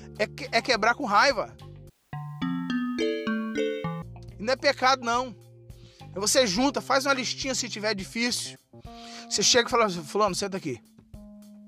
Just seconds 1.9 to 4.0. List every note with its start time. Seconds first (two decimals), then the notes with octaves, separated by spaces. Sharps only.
2.13 D3
2.42 F3 C4
2.70 B3
2.99 E4 A4 D5
3.27 A3
3.55 D4 A4 C5
3.84 E3